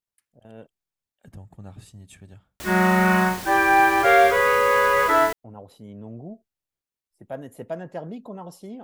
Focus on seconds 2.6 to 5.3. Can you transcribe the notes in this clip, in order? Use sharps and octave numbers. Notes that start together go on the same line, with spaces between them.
F#3 G#3 F#4
E4 G4 D5 G5
G4 A#4 C#5 F5
G#4 B4 C#5
D4 E4 A4 E5